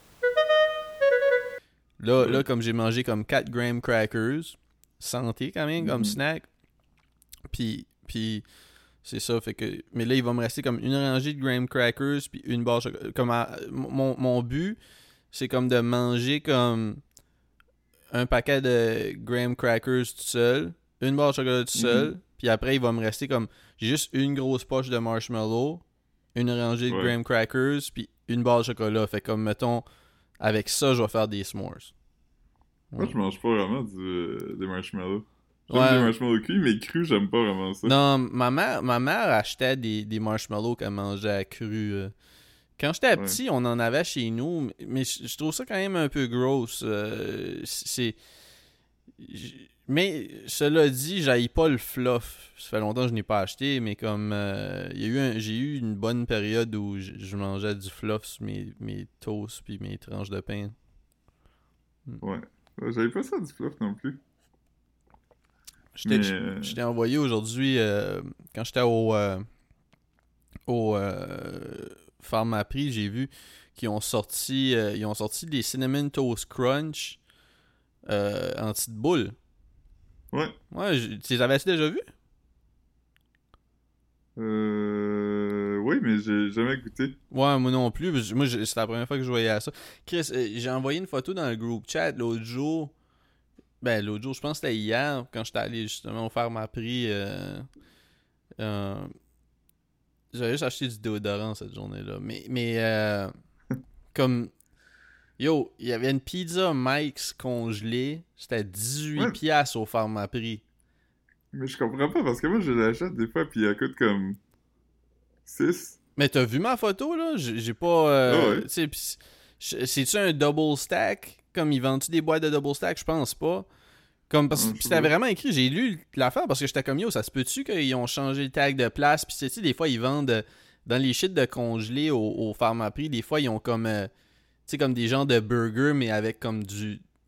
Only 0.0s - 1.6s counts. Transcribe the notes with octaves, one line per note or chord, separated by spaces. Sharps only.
B4
D#5
D#5
C#5
B4
C#5
B4